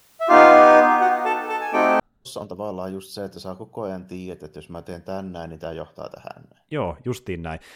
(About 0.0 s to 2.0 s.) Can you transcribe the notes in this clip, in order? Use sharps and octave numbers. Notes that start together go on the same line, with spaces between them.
E5
B3 D#4 F4 G4 F5
F#4 F#5
A4 A5
A4 A5
G#5
A3 C4 D#4 F#4 G4 A4 G5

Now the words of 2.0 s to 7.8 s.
on tavallaan just se, että saa koko ajan tiedä, että jos mä teen tän näin, niin tämä johtaa tähän. Joo, justiin näin.